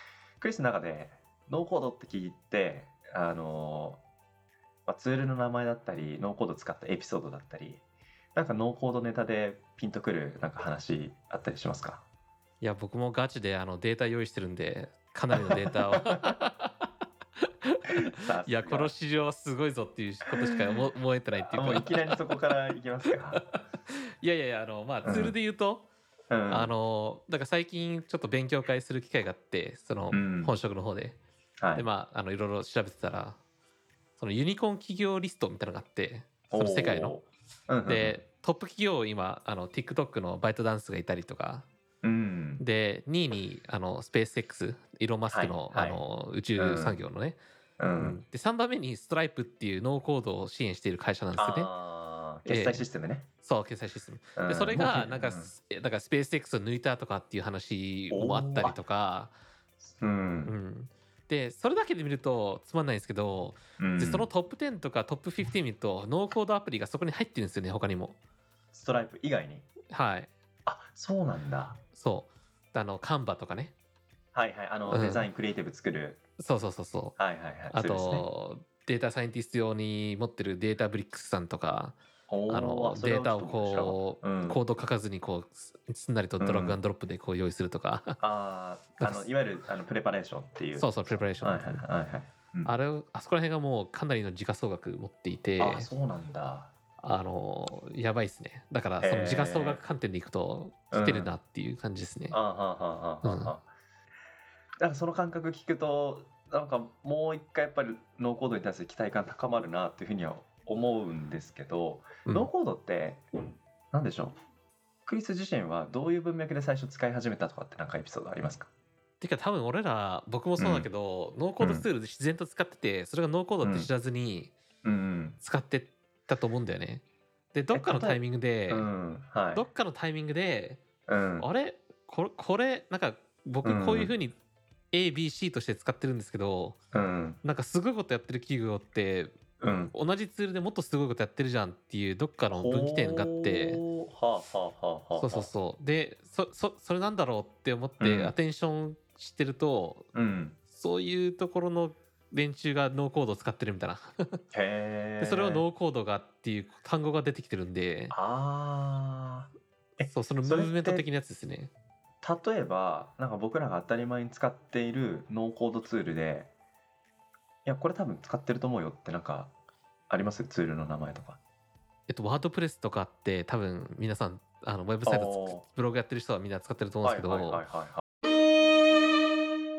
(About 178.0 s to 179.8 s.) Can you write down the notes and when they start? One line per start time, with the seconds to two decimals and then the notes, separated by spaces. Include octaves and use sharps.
178.23 D#4 D#5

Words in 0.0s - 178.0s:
クリスの中でノーコードって聞いてあの、まあ、ツールの名前だったりノーコード使ったエピソードだったりなんかノーコードネタでピンとくるなんか話あったりしますか？いや僕もガチであのデータ用意してるんでかなりのデータを。さいやこの市場はすごいぞっていうことしか思思えてないっていうか。あもういきなりそこからいきますか、いやいやいやあのまあツールで言うと、うん、あのだから最近ちょっと勉強会する機会があってそのうん。本職の方で、はい。でまああのいろいろ調べてたらそのユニコーン企業リストみたいなのがあってその世界の。うんうんでトップ企業今あの TikTok のバイトダンスがいたりとか。うん。で2位にあのスペース X イーロン・マスクの,、はいはい。あの宇宙産業のね、ううん。んで3番目にストライプっていうノーコードを支援している会社なんですよね。決済システムね、そう決済システム。うん。でそれがなんか、うん。だからスペース X を抜いたとかっていう話もあったりとか、ううん。ん、でそれだけで見るとつまんないんですけど、うん。でそのトップ10とかトップ15見るとノーコードアプリがそこに入ってるんですよね他にも。ストライプ以外に？はい。あそうなんだ。そう。あの Canva とかね。はいはい。あの、うん。デザインクリエイティブ作る。そうそうそうそう。はいはいはい。あと、データサイエンティスト用に持ってるデータブリックスさんとかあのデータをこう、うん。コード書かずにこうすすんなりとドラッグアンドロップでこう用意するとか、 あーあのいわゆるあのプレパレーションっていう。そうそうプレパレーション、はいはいはいはい、うん。あれあそこら辺がもうかなりの時価総額持っていて。あそうなんだ。あのやばいですね。だからその時価総額観点でいくと来てるなっていう感じですね、あはあはあはあはあ、だからその感覚聞くとなんかもう一回やっぱりノーコードに対する期待感高まるなっていうふうには思うんですけど、うん。ノーコードって何でしょう？クリス自身はどういう文脈で最初使い始めたとかってなんかエピソードありますか？てか多分俺ら僕もそうだけど、ノーコードツールで自然と使っててそれがノーコードって知らずにうん。使ってたと思うんだよね。でどっかのタイミングで、うん。はい。どっかのタイミングで、うん。あれ？これこれ？なんか僕こういうふうに ABC として使ってるんですけどうん。なんかすごいことやってる企業ってうん。同じツールでもっとすごいことやってるじゃんっていうどっかの分岐点があって。はあはあはあはあそうそうそう。でそそそれなんだろうって思ってうん。アテンションしてると、うん。そういうところの連中がノーコードを使ってるみたいな。へえでそれをノーコードがっていう単語が出てきてるんで。あえそうそのムーブメント的なやつですね。ー例えばなんか僕らが当たり前に使っているノーコードツールでいやこれ多分使ってると思うよってなんかあります？ツールの名前とか。えっとワードプレスとかって多分皆さんあのウェブサイトブログやってる人はみんな使ってると思うんですけど、